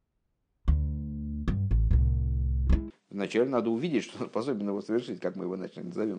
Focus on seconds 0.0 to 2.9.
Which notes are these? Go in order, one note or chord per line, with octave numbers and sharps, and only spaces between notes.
D2
G2
A1
C2 A2
G#3 E4